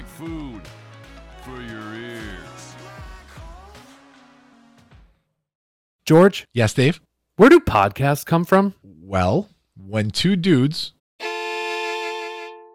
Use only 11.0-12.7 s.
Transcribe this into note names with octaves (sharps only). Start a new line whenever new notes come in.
F4 A4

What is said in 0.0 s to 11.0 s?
food for your ears. George, Yes, Dave. where do podcasts come from? Well, when two dudes